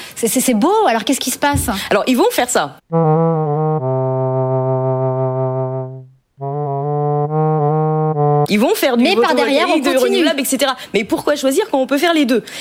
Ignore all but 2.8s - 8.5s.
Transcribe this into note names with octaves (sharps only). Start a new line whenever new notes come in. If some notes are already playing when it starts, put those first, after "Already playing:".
E3
D#3
E3
D#3
D3
D#3
C3
C#3
D3
C#3
D3
D#3
D3
D#3
D3